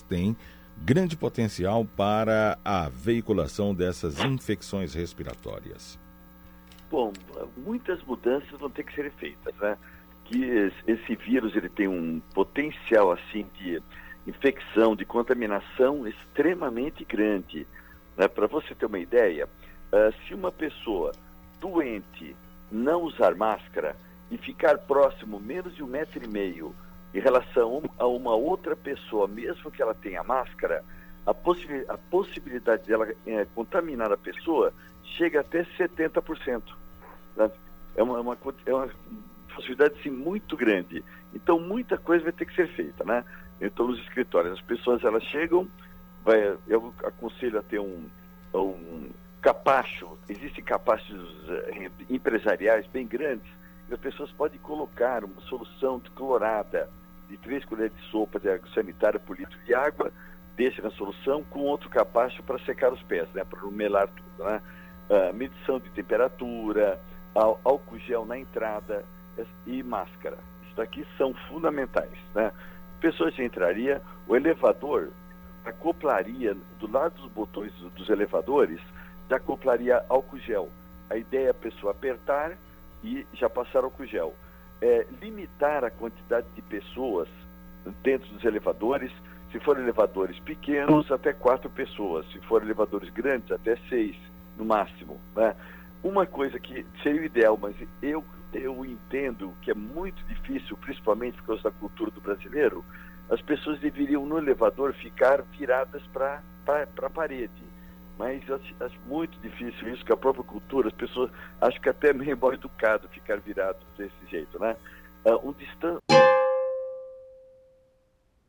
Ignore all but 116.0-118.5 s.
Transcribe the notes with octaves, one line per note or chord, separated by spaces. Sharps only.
C5 D5 G#5